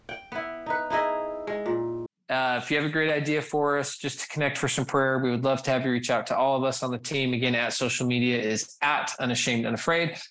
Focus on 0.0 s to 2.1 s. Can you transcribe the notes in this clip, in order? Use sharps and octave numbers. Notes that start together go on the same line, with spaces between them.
G5
B3 E4
D#4 B4
D#4 E4 G#4 D#5
G#3
A#2